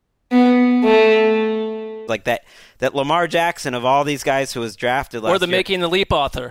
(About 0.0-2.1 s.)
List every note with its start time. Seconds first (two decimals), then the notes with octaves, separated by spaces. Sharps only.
0.32 B3
0.84 A3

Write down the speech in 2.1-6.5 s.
like that, that Lamar Jackson of all these guys who was drafted last Or the year, making the leap author.